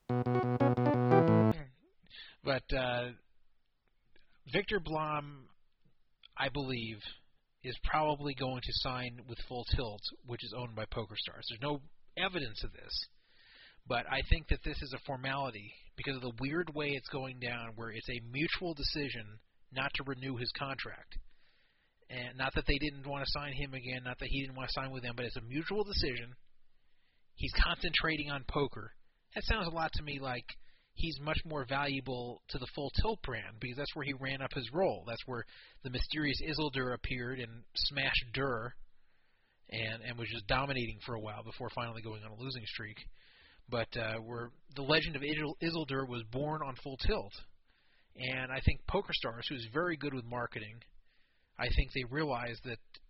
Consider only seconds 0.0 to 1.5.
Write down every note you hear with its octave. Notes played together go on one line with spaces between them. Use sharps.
B2
B2
F#4
B2
B2 C#4
B2
D4
B2
E3 G4
A2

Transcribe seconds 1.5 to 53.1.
sure. But uh, Viktor Blom, I believe, is probably going to sign with Full Tilt, which is owned by PokerStars. There's no evidence of this, but I think that this is a formality because of the weird way it's going down, where it's a mutual decision not to renew his contract. And not that they didn't want to sign him again, not that he didn't want to sign with them, but it's a mutual decision. He's concentrating on poker. That sounds a lot to me like he's much more valuable to the full tilt brand because that's where he ran up his roll. That's where the mysterious Isildur appeared and smashed durrrr and and was just dominating for a while before finally going on a losing streak. But uh, where the legend of Isildur was born on full tilt, and I think PokerStars, who's very good with marketing, I think they realized that